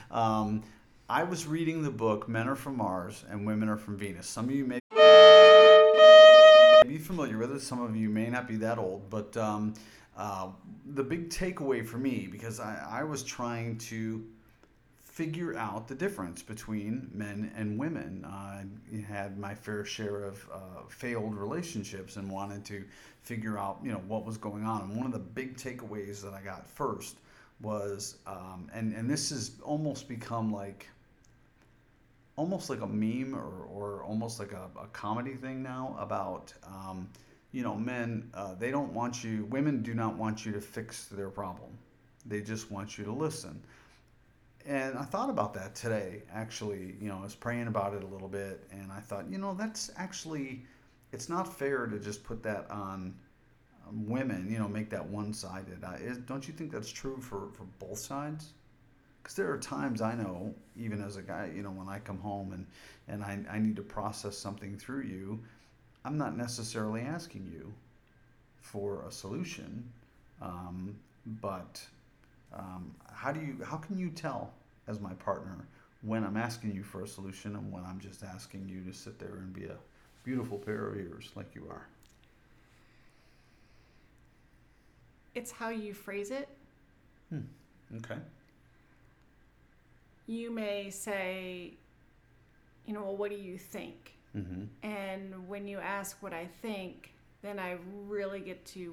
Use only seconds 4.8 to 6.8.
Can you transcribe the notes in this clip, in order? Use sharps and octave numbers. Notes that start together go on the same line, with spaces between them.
A4 D#5
D#5